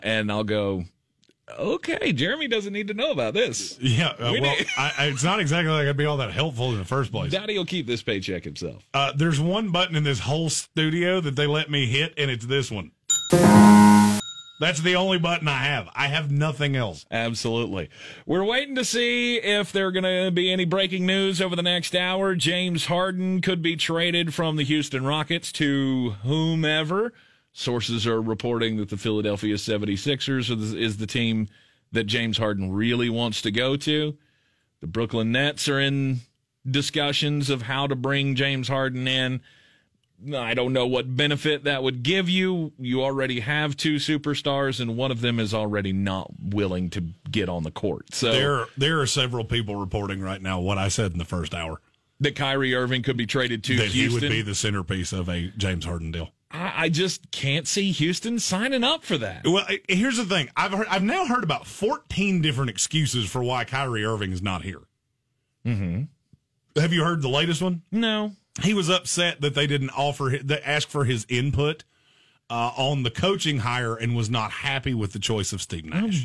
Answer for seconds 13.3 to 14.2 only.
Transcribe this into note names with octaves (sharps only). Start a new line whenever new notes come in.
F3
G#2
G#2